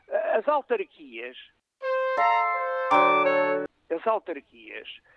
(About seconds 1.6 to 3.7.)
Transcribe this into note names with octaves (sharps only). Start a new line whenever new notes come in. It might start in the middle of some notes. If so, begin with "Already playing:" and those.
C5
A4 D5 F5 A#5 C6
C5
D3 F#3 G5 A#5 C6 D6
A4 C#5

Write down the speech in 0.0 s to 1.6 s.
as autarquias,